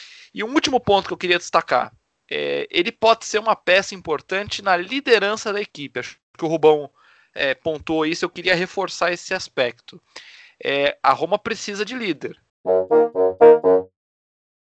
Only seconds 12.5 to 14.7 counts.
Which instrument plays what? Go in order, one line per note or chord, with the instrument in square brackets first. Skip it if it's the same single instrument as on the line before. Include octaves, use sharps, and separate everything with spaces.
[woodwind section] F#2
D#3 A#3
F#2
D#3 A#3
F#2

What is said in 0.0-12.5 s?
E um último ponto que eu queria destacar: é, ele pode ser uma peça importante na liderança da equipe. Acho que o Rubão é, pontuou isso, eu queria reforçar esse aspecto. É, a Roma precisa de líder.